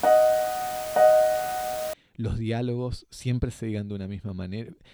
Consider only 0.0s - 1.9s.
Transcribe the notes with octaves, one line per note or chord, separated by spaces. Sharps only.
D#5 F#5
D#5 F#5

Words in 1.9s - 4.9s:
los diálogos siempre se digan de una misma manera.